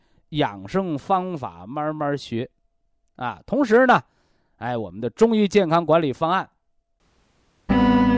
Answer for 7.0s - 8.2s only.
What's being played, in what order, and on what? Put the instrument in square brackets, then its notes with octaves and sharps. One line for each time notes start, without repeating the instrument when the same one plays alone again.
[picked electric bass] A1 G3 C4 [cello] B3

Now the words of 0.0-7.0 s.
养生方法慢慢学，啊，同时呢。哎，我们的中医健康管理方案，